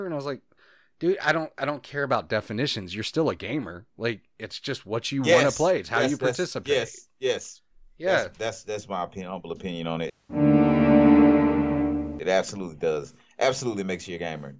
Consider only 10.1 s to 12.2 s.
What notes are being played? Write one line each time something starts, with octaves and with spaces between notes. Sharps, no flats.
D#2 D3 A3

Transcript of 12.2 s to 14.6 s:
It absolutely does. Absolutely makes you a gamer.